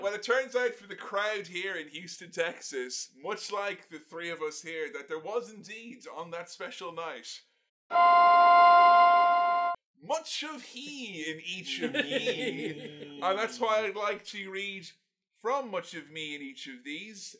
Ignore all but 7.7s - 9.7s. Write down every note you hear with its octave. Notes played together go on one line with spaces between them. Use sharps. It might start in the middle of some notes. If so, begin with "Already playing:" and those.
F5 C6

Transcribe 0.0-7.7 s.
Well, it turns out for the crowd here in Houston, Texas, much like the three of us here, that there was indeed on that special night